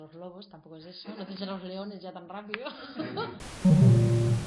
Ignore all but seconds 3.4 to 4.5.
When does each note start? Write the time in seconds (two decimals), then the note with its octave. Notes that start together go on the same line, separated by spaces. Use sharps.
3.65 F#3
3.70 D#3
3.76 F#3
3.81 C3
3.87 A#2